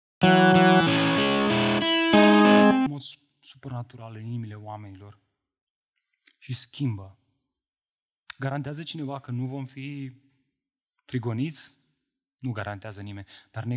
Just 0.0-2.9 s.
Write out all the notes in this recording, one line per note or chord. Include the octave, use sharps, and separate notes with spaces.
E3 F#3
E3
C#4
G#3
E4
E4
G#3 D#4
C4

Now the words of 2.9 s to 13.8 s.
mod supernatural în inimile oamenilor și schimbă. Garantează cineva că nu vom fi prigoniți? Nu garantează nimeni, dar ne